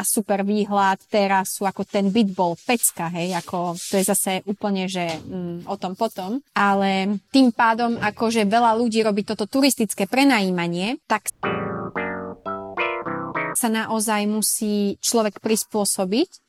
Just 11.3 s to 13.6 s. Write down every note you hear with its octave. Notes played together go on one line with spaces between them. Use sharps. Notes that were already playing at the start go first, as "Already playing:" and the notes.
A1 F2 C#3 G3 F#5
F#2 A#3 D4
G2 E5
F4 A#4 B4 D5 E5
G2 C3 E3
C#3 E3 D#4 E4